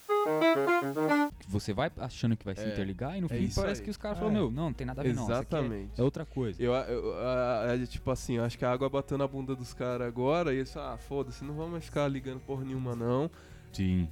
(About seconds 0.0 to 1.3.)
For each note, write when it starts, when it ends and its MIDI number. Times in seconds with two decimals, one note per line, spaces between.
0.09 0.24 68
0.25 0.40 51
0.42 0.53 64
0.55 0.62 49
0.66 0.81 65
0.82 0.90 49
0.96 1.08 51
1.08 1.22 62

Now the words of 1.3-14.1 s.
você vai achando que vai se É. interligar e no É fim parece aí. que os caras É. falaram, meu, não, não tem nada a ver não. é- Exatamente. É, outra coisa. Eu, eu, a- a- tipo assim, eu acho que a água bateu na bunda dos caras agora e eles falaram, ah, foda-se, não vamos mais ficar ligando porra nenhuma, não. Sim.